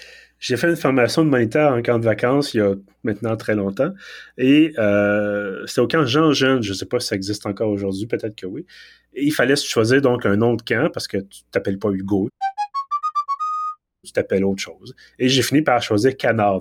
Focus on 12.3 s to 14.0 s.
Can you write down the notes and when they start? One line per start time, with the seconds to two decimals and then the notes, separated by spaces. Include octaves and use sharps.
12.41 G5
12.58 G#5
12.74 C#6
12.91 D6
13.03 D#6
13.15 D6
13.28 C#6
13.39 D#6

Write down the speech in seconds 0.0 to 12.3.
j'ai fait une formation de moniteur en camp de vacances il y a maintenant très longtemps. Et euh, c'était au camp Jean Jeune. Je ne sais pas si ça existe encore aujourd'hui, peut-être que oui. Et il fallait choisir donc un nom de camp parce que tu t'appelles pas Hugo,